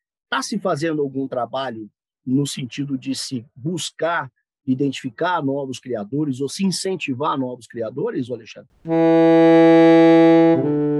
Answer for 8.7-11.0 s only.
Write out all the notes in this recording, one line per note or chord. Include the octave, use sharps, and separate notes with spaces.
E3
C3
D3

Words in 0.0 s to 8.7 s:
Está se fazendo algum trabalho no sentido de se buscar identificar novos criadores ou se incentivar novos criadores, Alexandre?